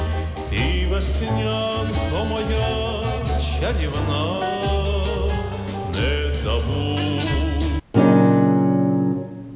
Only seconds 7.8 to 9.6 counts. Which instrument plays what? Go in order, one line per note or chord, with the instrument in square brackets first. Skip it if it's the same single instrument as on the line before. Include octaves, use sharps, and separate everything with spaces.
[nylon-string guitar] A#2 C#3 F#3 D4 D#4